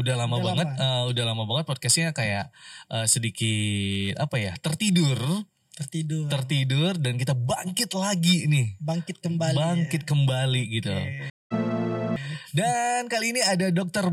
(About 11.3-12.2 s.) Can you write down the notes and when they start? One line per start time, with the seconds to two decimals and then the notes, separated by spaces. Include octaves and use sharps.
11.50 A#2 F3 A3 E5